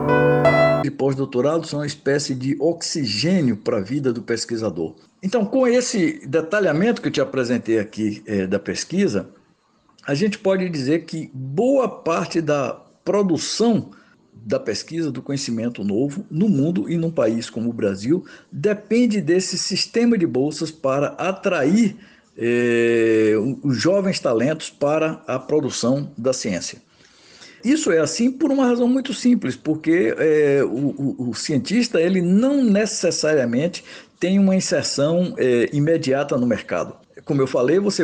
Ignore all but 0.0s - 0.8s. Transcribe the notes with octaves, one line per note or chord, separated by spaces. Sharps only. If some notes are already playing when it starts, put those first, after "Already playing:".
Already playing: D2 D3 B3 D4
B4
E5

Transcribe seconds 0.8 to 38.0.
de pós-doutorado são uma espécie de oxigênio para a vida do pesquisador. Então, com esse detalhamento que eu te apresentei aqui da pesquisa, a gente pode dizer que boa parte da produção da pesquisa, do conhecimento novo no mundo e num país como o Brasil depende desse sistema de bolsas para atrair eh, os jovens talentos para a produção da ciência. Isso é assim por uma razão muito simples, porque é, o, o, o, cientista ele não necessariamente tem uma inserção é, imediata no mercado. Como eu falei, você